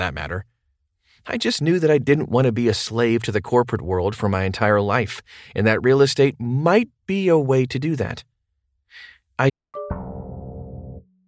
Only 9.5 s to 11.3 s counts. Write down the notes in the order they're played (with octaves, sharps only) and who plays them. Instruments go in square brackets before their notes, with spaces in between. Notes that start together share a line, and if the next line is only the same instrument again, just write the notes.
[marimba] G#4 D5 D6
[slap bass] E1 C2 F2 [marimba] F#3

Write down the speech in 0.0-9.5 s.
that matter. I just knew that I didn't want to be a slave to the corporate world for my entire life, and that real estate might be a way to do that. I